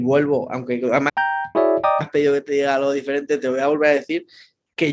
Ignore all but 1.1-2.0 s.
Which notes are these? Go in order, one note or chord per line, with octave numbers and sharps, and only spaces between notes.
G5 A#5 G6
E4 F#4 G#4 C#5 D5 E5
D5 D#5 G5 A#5 D6 D#6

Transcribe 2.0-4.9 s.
has pedido que te diga algo diferente, te voy a volver a decir, que